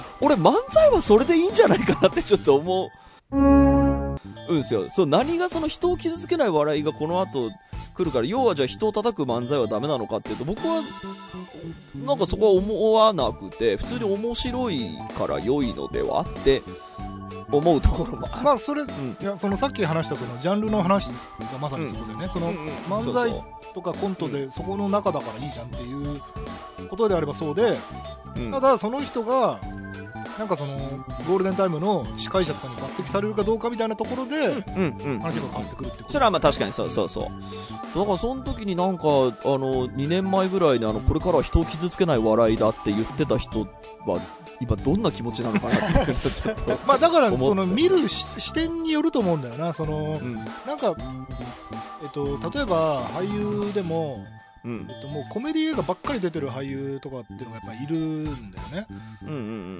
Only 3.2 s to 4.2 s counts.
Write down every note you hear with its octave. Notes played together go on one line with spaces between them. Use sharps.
C#2 C#3 C#4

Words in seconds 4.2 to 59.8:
うんですよ。そう、何がその人を傷つけない笑いがこの後来るから、要はじゃあ人を叩く漫才はダメなのかっていうと、僕は、なんかそこは思わなくて、普通に面白いから良いのではって思うところもあまあ、それ、ん。いや、そのさっき話したそのジャンルの話がまさにそこでね、その漫才とかコントでそこの中だからいいじゃんっていうことであればそうで、うん。ただその人が、なんかその、ゴールデンタイムの司会者とかに抜擢されるかどうかみたいなところで、うんうん。話が変わってくるってこと。それはまあ確かにそうそうそう。だからその時になんか、あの、2年前ぐらいにあの、これからは人を傷つけない笑いだって言ってた人 は、今どんな気持ちなのかなってちょっと。まあだから、その、見るし視点によると思うんだよな。その、うん。なんか、えっと、例えば俳優でも、うん。えっと、もうコメディ映画ばっかり出てる俳優とかっていうのがやっぱいるんだよね。うんうんうん。